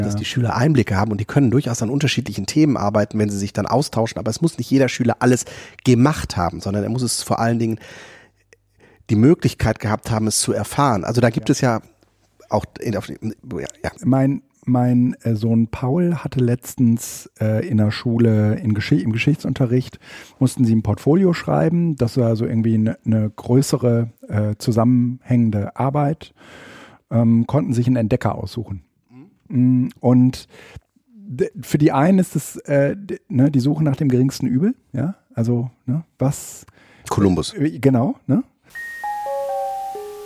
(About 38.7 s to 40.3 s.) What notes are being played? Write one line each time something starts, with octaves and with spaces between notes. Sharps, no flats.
A#6
G#5
C#5
G5
G#4